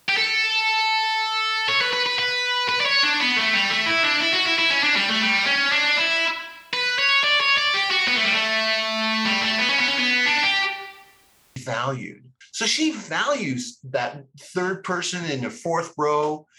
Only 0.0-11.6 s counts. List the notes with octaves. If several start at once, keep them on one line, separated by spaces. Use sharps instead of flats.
G4
A4
C#5
B4
B4
B4
B4
B4
D5
C#5
D4
B3
A3
G3
A3
E4
D4
E4
F#4
E4
E4
C#4
D4
G3
A3
G3
C#4
D4
E4
B4
C#5
D5
C#5
D5
G4
F#4
B3
A3
G3
A3
G3
A3
B3
C#4
B3
C#4
B3
D4
G4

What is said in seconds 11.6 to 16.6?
valued so she values that third person in the fourth row.